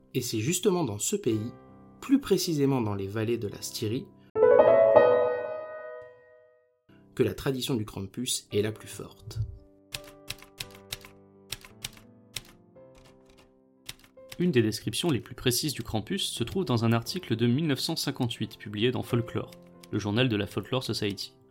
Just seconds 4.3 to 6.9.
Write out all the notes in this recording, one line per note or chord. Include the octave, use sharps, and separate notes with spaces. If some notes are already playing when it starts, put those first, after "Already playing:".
A4
B4
C#5
D#5
C#5 E5
B4 D#5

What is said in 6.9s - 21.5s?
que la tradition du Krampus est la plus forte. Une des descriptions les plus précises du Krampus se trouve dans un article de 1958 publié dans Folklore, le journal de la Folklore Society.